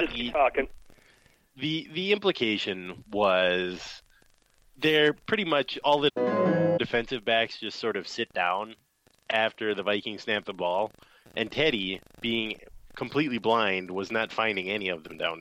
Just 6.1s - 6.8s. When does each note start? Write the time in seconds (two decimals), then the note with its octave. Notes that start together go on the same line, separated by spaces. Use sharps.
6.16 B2 B3
6.27 A2 G#3
6.37 F#3
6.46 G#2 E3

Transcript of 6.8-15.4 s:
defensive backs just sort of sit down after the Vikings snap the ball, and Teddy, being completely blind, was not finding any of them down